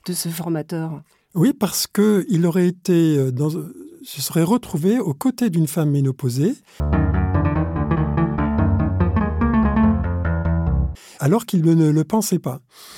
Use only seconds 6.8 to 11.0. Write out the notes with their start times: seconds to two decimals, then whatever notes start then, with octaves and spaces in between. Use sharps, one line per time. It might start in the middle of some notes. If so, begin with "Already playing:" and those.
Already playing: D2
6.93 F#2 D#3
7.14 F#2
7.34 E2 D3
7.45 D3
7.55 E2 D#3
7.76 D2 D3
7.91 E3
7.97 D2 D#3
8.17 D2 E3
8.38 D2 D3
8.58 F#2 D#3
8.79 F#2 D#3
9.00 D#2 F3
9.16 A3
9.21 D#2 G#3
9.41 C#2 A#3
9.54 A3
9.63 C#2 G#3
9.76 A3
9.83 F2
10.04 F2
10.25 E2
10.45 E2
10.66 C2